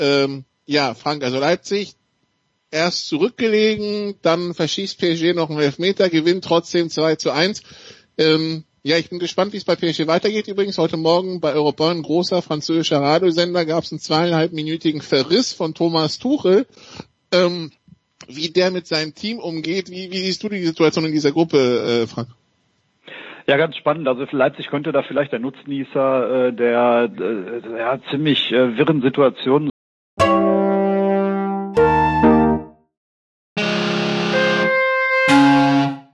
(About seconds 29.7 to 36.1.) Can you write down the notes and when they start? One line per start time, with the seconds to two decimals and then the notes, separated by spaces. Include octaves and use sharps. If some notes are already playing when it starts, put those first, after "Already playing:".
30.20 G3 E4 C#5
31.77 D#2 A#4 A5
32.23 A#3 D#4 G4
33.58 F3 G#3
34.34 C5
35.29 C#3 C#4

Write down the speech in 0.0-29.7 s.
Ähm, ja, Frank, also Leipzig erst zurückgelegen, dann verschießt PSG noch einen Elfmeter, gewinnt trotzdem 2 zu 1. Ähm, ja, ich bin gespannt, wie es bei PSG weitergeht. Übrigens heute Morgen bei Europa, ein großer französischer Radiosender, gab es einen zweieinhalbminütigen Verriss von Thomas Tuchel. Ähm, wie der mit seinem Team umgeht. Wie, wie siehst du die Situation in dieser Gruppe, äh, Frank? Ja, ganz spannend. Also Leipzig könnte da vielleicht der Nutznießer äh, der äh, ja, ziemlich äh, wirren Situationen